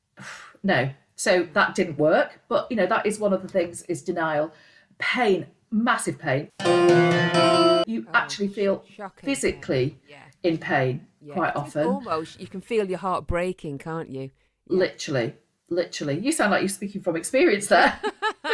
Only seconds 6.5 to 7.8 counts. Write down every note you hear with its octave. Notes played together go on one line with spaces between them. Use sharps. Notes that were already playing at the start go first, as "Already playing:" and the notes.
G3
F3 F4
E3
F3
F3 E4
F4
E4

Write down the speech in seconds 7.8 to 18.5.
You actually feel physically Yeah. in pain Yeah, quite often. Almost, you can feel your heart breaking, can't you? literally literally. You sound like you're speaking from experience there.